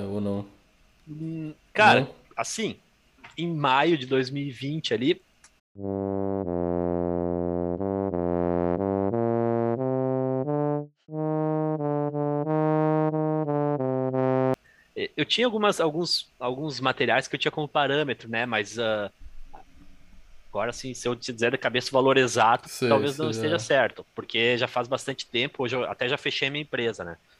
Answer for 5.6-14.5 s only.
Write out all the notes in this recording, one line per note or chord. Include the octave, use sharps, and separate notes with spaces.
G2
F2
G2
F2
G2
A#2
C3
D3
D#3
D3
D3
D#3
D#3
D3
C3
C3